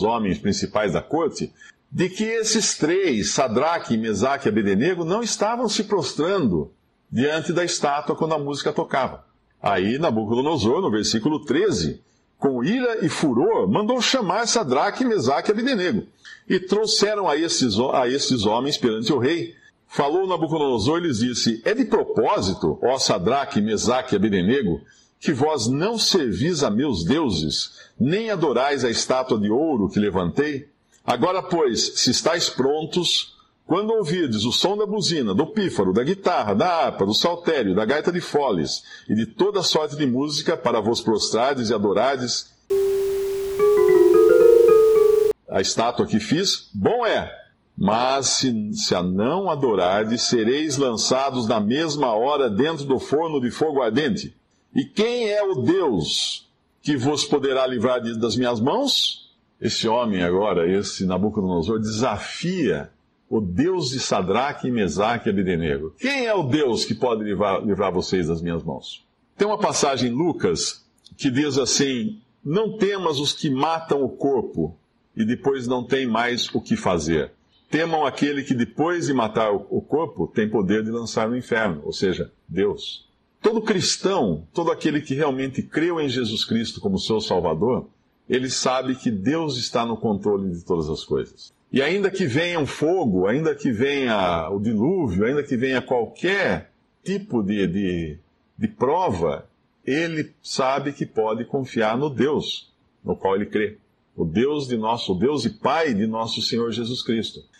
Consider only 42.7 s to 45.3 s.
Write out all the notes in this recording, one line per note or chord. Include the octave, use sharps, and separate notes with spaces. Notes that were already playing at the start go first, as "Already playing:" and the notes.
Already playing: G4
G#4
F#4
F#4
F4
A4
B4
A#4
A4
G#4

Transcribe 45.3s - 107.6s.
a estátua que fiz, bom é. Mas se, se a não adorardes, sereis lançados na mesma hora dentro do forno de fogo ardente. E quem é o Deus que vos poderá livrar das minhas mãos? Esse homem agora, esse Nabucodonosor, desafia o Deus de Sadraque, Mesaque e Abednego. Quem é o Deus que pode livrar, livrar vocês das minhas mãos? Tem uma passagem em Lucas que diz assim: Não temas os que matam o corpo e depois não tem mais o que fazer. Temam aquele que depois de matar o corpo tem poder de lançar no inferno, ou seja, Deus. Todo cristão, todo aquele que realmente creu em Jesus Cristo como seu Salvador, ele sabe que Deus está no controle de todas as coisas. E ainda que venha um fogo, ainda que venha o dilúvio, ainda que venha qualquer tipo de, de, de prova, ele sabe que pode confiar no Deus no qual ele crê. O Deus de nosso, o Deus e Pai de nosso Senhor Jesus Cristo.